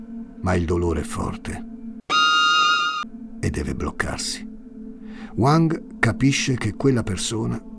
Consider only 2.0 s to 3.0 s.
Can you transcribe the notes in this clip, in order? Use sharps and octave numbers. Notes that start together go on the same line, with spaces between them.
D#6 F6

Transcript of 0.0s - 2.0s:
ma il dolore è forte